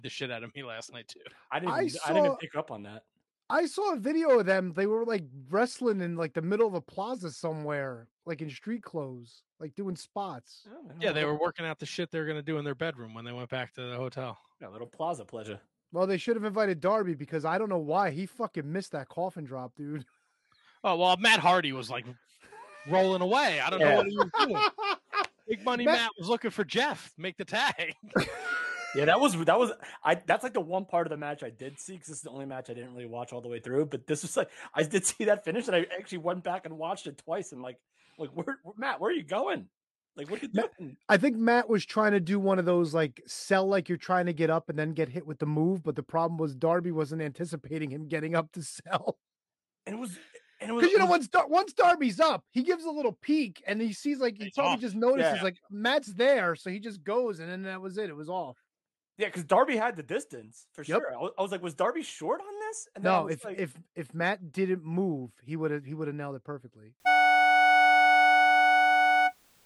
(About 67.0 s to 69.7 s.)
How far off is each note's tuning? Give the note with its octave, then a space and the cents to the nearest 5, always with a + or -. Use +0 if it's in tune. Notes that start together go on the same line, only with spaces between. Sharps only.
D4 +25 F#5 +0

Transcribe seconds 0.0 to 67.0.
the shit out of me last night too. I didn't. I I, didn't saw- even pick up on that. I saw a video of them. They were like wrestling in like the middle of a plaza somewhere, like in street clothes, like doing spots. Oh, Yeah, they were working out the shit they were gonna do in their bedroom when they went back to the hotel. Yeah, little plaza pleasure. Well, they should have invited Darby because I don't know why he fucking missed that coffin drop, dude. Oh well, Matt Hardy was like rolling away. I don't know what he was doing. Big Money Matt- Matt was looking for Jeff, make the tag. Yeah, that was that was I. That's like the one part of the match I did see because this is the only match I didn't really watch all the way through. But this was like I did see that finish, and I actually went back and watched it twice. And like, like where, where- Matt, where are you going? Like, what are you Matt- doing? I think Matt was trying to do one of those like sell like you're trying to get up and then get hit with the move, but the problem was Darby wasn't anticipating him getting up to sell. And it was, And it was, Because you know, once Dar- once Darby's up, he gives a little peek and he sees like he He's probably off. just notices Yeah. like Matt's there, so he just goes and then that was it. It was off. Yeah, because Darby had the distance for Yep. sure. I was, I was like, was Darby short on this? And No, if like, if if Matt didn't move, he would have he would have nailed it perfectly.